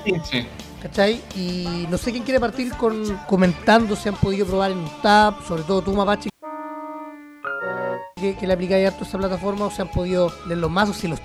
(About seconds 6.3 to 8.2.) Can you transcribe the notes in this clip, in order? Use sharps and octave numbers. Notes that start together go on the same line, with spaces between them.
D4 D#4
C#3 D#6 F6
G2 B2 F#3 C#5 A#5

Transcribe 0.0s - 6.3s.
15. ¿Cachai? Y no sé quién quiere partir con comentando si han podido probar en un tab, sobre todo tú, Mapache,